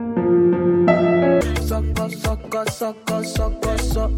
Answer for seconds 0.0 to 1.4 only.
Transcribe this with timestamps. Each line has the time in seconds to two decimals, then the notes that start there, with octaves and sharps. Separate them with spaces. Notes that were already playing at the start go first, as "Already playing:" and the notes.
Already playing: A#3
0.17 F3
0.53 F3
0.87 F3 E5
1.22 C#4